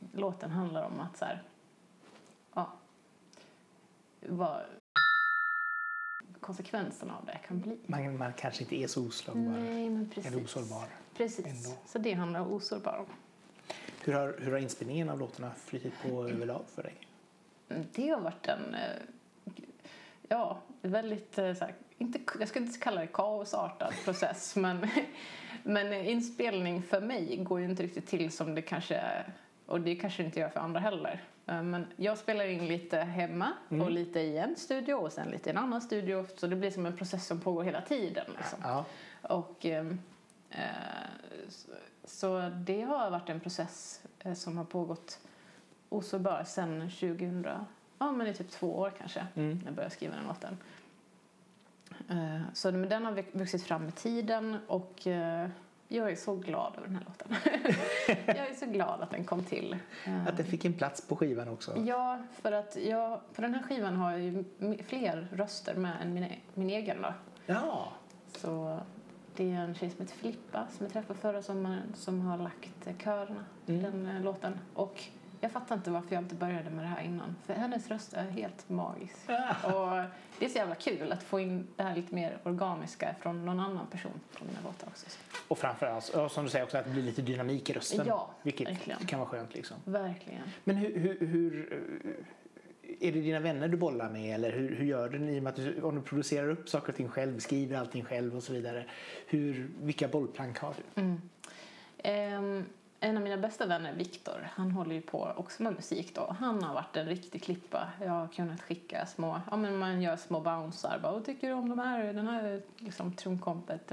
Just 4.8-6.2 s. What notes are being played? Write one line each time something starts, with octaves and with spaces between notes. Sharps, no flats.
E6 F6 A6